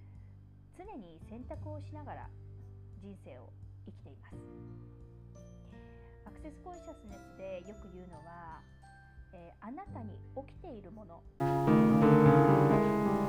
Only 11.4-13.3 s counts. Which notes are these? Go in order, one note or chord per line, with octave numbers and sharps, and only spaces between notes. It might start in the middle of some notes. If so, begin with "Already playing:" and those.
Already playing: C#3 F4
D#3 A3
C#3
D3 A#4
C#3
E4
G3
G#3 E5
G3 G#4